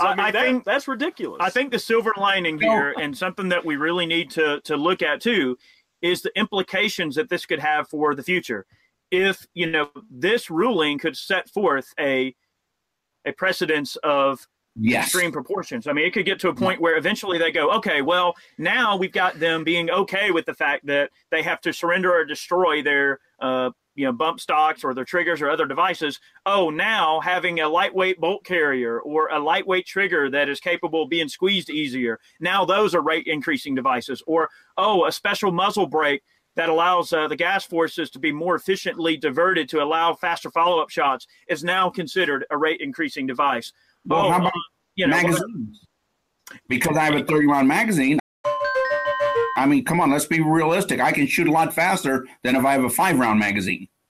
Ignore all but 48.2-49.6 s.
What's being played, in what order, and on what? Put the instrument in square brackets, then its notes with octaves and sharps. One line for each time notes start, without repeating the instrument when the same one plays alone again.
[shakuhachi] D5 [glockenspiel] C6
[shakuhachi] D5
[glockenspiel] G6
[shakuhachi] C5
[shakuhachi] D5 [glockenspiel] A#6
[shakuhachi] D5 [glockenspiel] C6
[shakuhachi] D5
[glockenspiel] C6
[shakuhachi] A#4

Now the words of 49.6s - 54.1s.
I mean, come on, let's be realistic. I can shoot a lot faster than if I have a five round magazine.